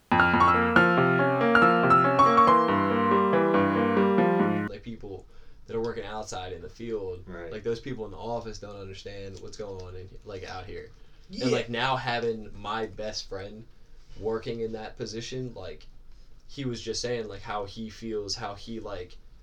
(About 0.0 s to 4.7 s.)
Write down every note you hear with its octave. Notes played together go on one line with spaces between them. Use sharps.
F2
F6
F2
C#6
E6
A#3
F3 F6
C3
C#4
A#3
F6
F3 E6
C3
E6
C#4
C#6
A#3
C#6
E3 C6
G2
A#3
G3
E3
G2
A#3
G3
F3
G#2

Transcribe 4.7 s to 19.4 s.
Like people that are working outside in the field, Right. like those people in the office don't understand what's going on in like out here. Yeah. And like now having my best friend working in that position, like he was just saying like how he feels, how he like